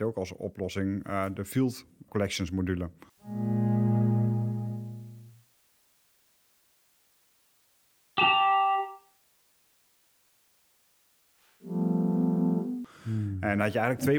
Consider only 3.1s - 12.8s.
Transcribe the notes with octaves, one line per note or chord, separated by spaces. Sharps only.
A#2 G#3
G4 A5 A#5
F3 G3 A3 B3